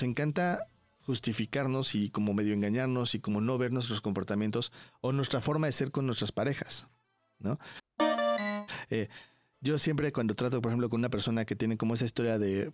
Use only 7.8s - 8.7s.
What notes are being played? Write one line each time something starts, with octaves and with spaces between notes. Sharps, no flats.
A#3 D#4 D5
D5
G#3 B6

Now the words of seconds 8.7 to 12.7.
Eh, yo siempre cuando trato, por ejemplo, con una persona que tiene como esa historia de